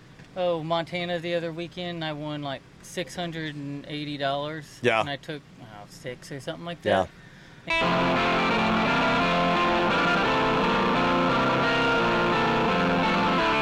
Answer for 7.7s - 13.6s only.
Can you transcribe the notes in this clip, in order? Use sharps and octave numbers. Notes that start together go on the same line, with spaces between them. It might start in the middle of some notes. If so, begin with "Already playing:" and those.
Already playing: E4
F2 C3 F3
C3 F3 A3 C4 F4
F4
G4
A2 F3 A3 A#4
G4
G4
E2 C3 G3 A#3 D4
E4
F2 D3 F3 A3 F4
A2 F3 C4
F2 E3 G3 A#3 C4
D4
F4
G4
C3 E3 A3 C4 A4
G2 F3 A#3
A#2 F3 C4
C3 E3 G3 A#3
C3 E3 A#3 A#4
A#2 F3 A3
C3 E3 A#3 A4
G2 F3 C4
G2 F3 A3 C4 A4
D4
C4
D3 A3 E4